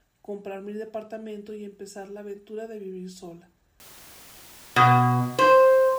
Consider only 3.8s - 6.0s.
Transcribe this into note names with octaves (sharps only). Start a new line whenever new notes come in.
B2
C5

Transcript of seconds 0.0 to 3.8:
comprar mi departamento y empezar la aventura de vivir sola.